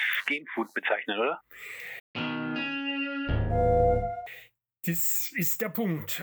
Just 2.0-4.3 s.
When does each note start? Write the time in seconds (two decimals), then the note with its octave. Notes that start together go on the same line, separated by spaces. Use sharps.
2.16 B2 D#3
2.56 C#4
3.29 D1 D#2 G#2 A#3
3.50 B4 F5